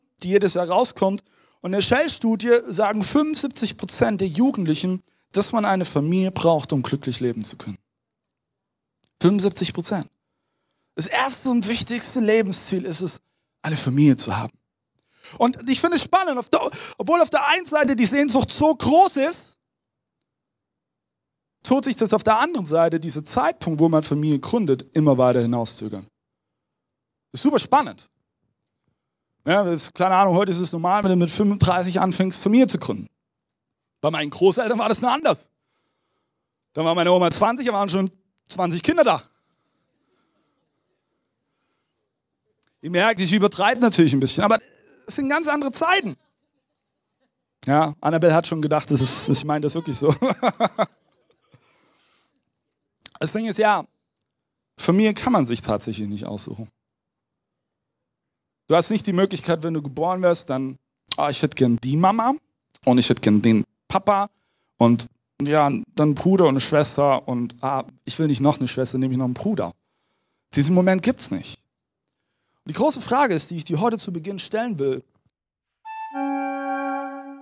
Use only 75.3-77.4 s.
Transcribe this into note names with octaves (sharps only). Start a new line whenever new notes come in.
A5
C#4 G5